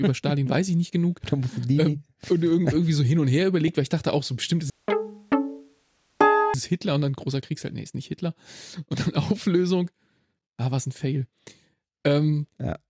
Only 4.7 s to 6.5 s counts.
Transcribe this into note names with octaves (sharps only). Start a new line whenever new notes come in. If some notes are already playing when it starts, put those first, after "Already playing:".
G#3 G#4 A4
C#4 D4 A4
D4 G#4 A5